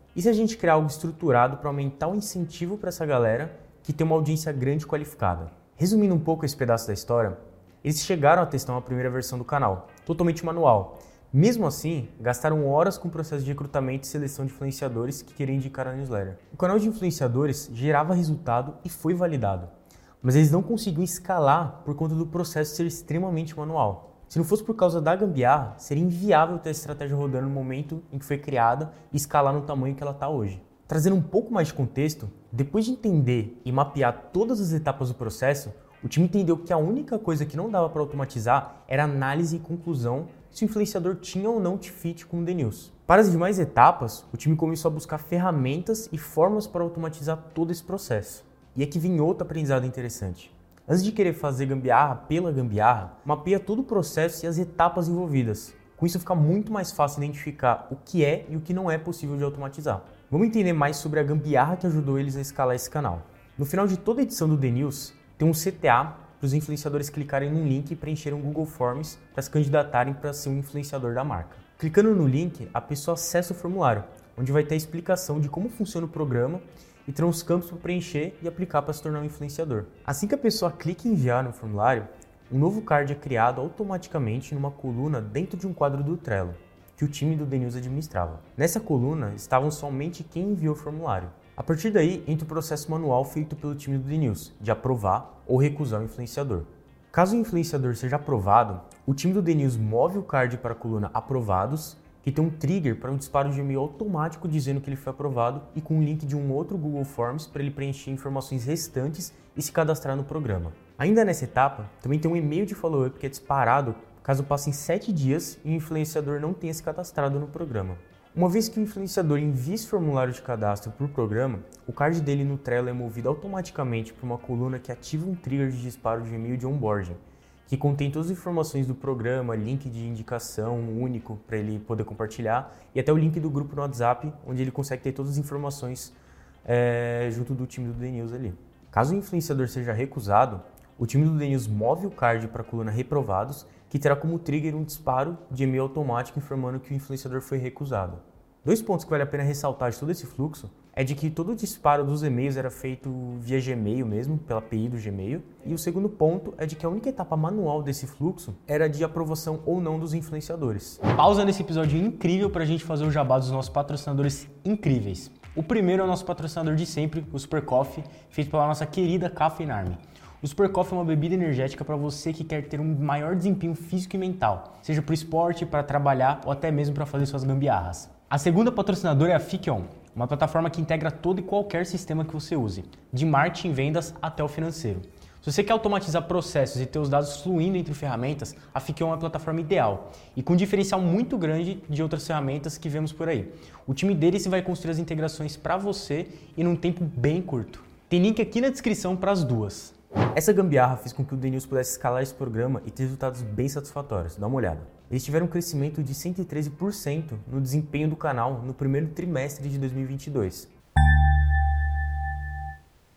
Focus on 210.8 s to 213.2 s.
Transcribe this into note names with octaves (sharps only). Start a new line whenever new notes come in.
D2 G5 A6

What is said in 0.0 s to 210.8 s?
e se a gente criar algo estruturado para aumentar o incentivo para essa galera que tem uma audiência grande e qualificada? Resumindo um pouco esse pedaço da história, eles chegaram a testar uma primeira versão do canal, totalmente manual. Mesmo assim, gastaram horas com o processo de recrutamento e seleção de influenciadores que queriam indicar a newsletter. O canal de influenciadores gerava resultado e foi validado mas eles não conseguiam escalar por conta do processo ser extremamente manual. Se não fosse por causa da gambiarra, seria inviável ter a estratégia rodando no momento em que foi criada e escalar no tamanho que ela está hoje. Trazendo um pouco mais de contexto, depois de entender e mapear todas as etapas do processo, o time entendeu que a única coisa que não dava para automatizar era análise e conclusão se o influenciador tinha ou não fit com o The News. Para as demais etapas, o time começou a buscar ferramentas e formas para automatizar todo esse processo. E aqui vem outro aprendizado interessante. Antes de querer fazer gambiarra pela gambiarra, mapeia todo o processo e as etapas envolvidas. Com isso fica muito mais fácil identificar o que é e o que não é possível de automatizar. Vamos entender mais sobre a gambiarra que ajudou eles a escalar esse canal. No final de toda edição do The News, tem um CTA para os influenciadores clicarem num link e preencherem um Google Forms para se candidatarem para ser um influenciador da marca. Clicando no link, a pessoa acessa o formulário, onde vai ter a explicação de como funciona o programa e terão os campos para preencher e aplicar para se tornar um influenciador. Assim que a pessoa clica em enviar no formulário, um novo card é criado automaticamente numa coluna dentro de um quadro do Trello, que o time do The News administrava. Nessa coluna estavam somente quem enviou o formulário. A partir daí, entra o processo manual feito pelo time do The News, de aprovar ou recusar o influenciador. Caso o influenciador seja aprovado, o time do The News move o card para a coluna Aprovados que tem um trigger para um disparo de e-mail automático dizendo que ele foi aprovado e com um link de um outro Google Forms para ele preencher informações restantes e se cadastrar no programa. Ainda nessa etapa, também tem um e-mail de follow-up que é disparado caso passem 7 dias e o influenciador não tenha se cadastrado no programa. Uma vez que o influenciador envia esse formulário de cadastro para o programa, o card dele no Trello é movido automaticamente para uma coluna que ativa um trigger de disparo de e-mail de onboarding, que contém todas as informações do programa, link de indicação único para ele poder compartilhar e até o link do grupo no WhatsApp, onde ele consegue ter todas as informações é, junto do time do The News ali. Caso o influenciador seja recusado, o time do The News move o card para a coluna reprovados, que terá como trigger um disparo de e-mail automático informando que o influenciador foi recusado. Dois pontos que vale a pena ressaltar de todo esse fluxo é de que todo o disparo dos e-mails era feito via Gmail mesmo, pela API do Gmail. E o segundo ponto é de que a única etapa manual desse fluxo era de aprovação ou não dos influenciadores. Pausa nesse episódio incrível para a gente fazer o jabá dos nossos patrocinadores incríveis. O primeiro é o nosso patrocinador de sempre, o Super Coffee, feito pela nossa querida Caffeine Army. O Super Coffee é uma bebida energética para você que quer ter um maior desempenho físico e mental, seja para o esporte, para trabalhar ou até mesmo para fazer suas gambiarras. A segunda patrocinadora é a Fikion, uma plataforma que integra todo e qualquer sistema que você use, de marketing, vendas até o financeiro. Se você quer automatizar processos e ter os dados fluindo entre ferramentas, a Fikion é uma plataforma ideal e com um diferencial muito grande de outras ferramentas que vemos por aí. O time deles vai construir as integrações para você e num tempo bem curto. Tem link aqui na descrição para as duas. Essa gambiarra fez com que o Denils pudesse escalar esse programa e ter resultados bem satisfatórios. Dá uma olhada. Eles tiveram um crescimento de 113% no desempenho do canal no primeiro trimestre de 2022.